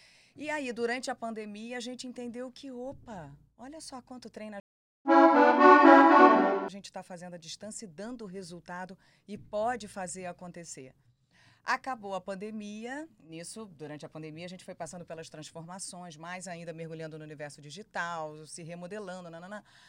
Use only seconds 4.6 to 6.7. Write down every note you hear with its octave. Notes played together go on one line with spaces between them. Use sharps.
C#4 E4
B3 D4
D4 F#4
F#4
C#4 E4
D4 F#4
B3
A3
G3